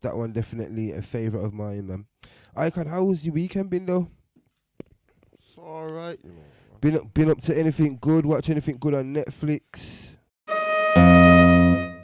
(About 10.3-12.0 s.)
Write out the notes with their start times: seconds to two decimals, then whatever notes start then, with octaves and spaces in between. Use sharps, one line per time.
10.50 D#5
10.96 F2